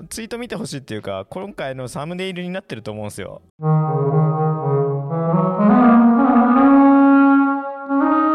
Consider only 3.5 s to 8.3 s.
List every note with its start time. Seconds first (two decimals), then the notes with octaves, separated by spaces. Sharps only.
3.61 D#3
3.86 C#3
4.05 C#3
4.11 D#3
4.35 D#3
4.60 C#3
5.09 E3
5.28 E3
5.32 F#3
5.57 G#3
5.70 B3
5.81 A#3
6.18 C#4
6.25 B3
6.33 A#3
6.40 B3
6.55 C#4
7.89 C#4
8.01 D#4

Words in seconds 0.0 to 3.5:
ツイート見てほしいっていうか今回のサムネイルになってると思うんですよ。